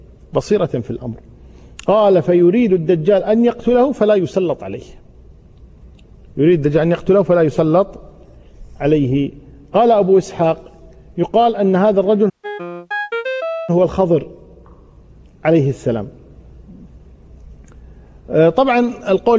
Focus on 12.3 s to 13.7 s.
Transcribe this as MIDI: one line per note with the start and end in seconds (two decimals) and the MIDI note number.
12.44 12.58 68
12.59 12.80 53
12.91 13.04 80
13.12 13.20 70
13.25 13.39 72
13.42 13.66 76